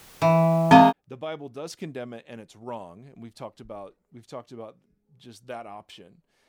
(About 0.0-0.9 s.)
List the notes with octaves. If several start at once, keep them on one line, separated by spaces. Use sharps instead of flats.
E3
G#3 A#3 C4 D#5 F5